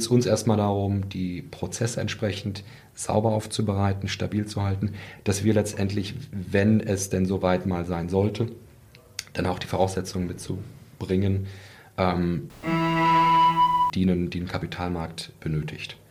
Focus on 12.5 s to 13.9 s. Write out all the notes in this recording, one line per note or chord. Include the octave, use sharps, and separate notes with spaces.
E3
B5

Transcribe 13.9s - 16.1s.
die, einen, Kapitalmarkt benötigt.